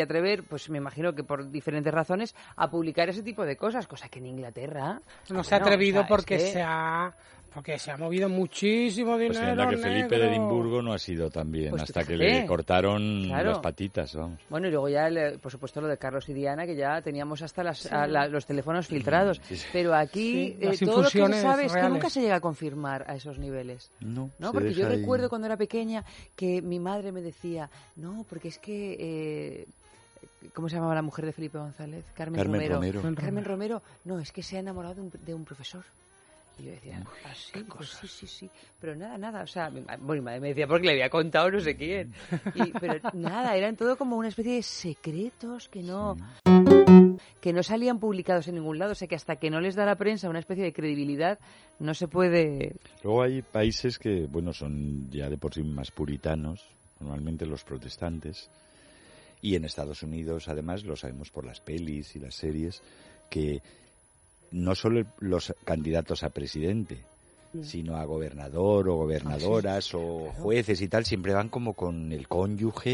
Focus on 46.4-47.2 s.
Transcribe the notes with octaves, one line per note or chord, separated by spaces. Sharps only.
F#3
C#4 G4
F#3